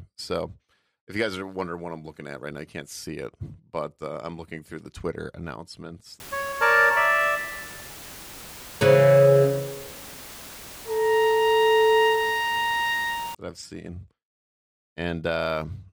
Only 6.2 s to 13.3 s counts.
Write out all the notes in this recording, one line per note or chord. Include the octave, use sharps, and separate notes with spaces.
C#5
A#4 C#5 D5 A5
D5 E5
C#3 E3 C#4
A4 A#5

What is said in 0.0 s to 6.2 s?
So if you guys are wondering what I'm looking at right now, you can't see it, but uh, I'm looking through the Twitter announcements